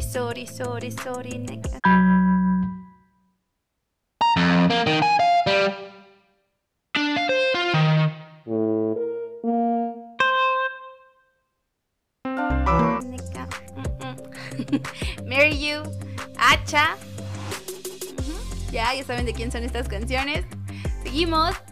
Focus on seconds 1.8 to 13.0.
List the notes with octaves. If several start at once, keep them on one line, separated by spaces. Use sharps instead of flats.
C2 F#3 B5 G6 G#6
A#5
F2
A#3
D#3
G#5
F5
G3
D4
F5
C5
F4
D#3
A2
A#4
A#3
C5
C4
D4 F5
C2 C5
E3 F#3 B5 D6 E6
A#3 C5 C#6